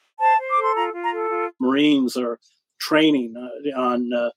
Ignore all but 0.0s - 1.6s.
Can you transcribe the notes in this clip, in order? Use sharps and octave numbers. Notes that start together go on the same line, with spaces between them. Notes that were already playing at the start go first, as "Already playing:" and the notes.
C5 A5
C5
D6
A4
C6
F4 A#5
F4
A#5
A4
F4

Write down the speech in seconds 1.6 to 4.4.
Marines are training uh, on uh,